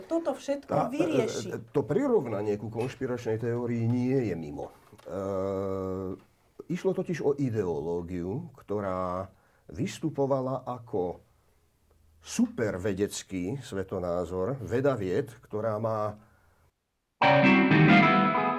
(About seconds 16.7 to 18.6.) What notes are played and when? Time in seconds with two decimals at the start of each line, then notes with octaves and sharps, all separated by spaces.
17.21 C#3 C#5 D5 F#5 G5 A#5
17.42 G3 C4 E4 F#4
17.71 D#3 E3 A3 D#4 F#4 G4
17.88 G3 A3 B3 C4 F4 F5
18.03 B3 E4
18.35 B3 G#4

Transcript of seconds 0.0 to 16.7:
toto všetko a, vyrieši. E, to prirovnanie ku konšpiračnej teórii nie je mimo. E, išlo totiž o ideológiu, ktorá vystupovala ako supervedecký svetonázor, veda vied, ktorá má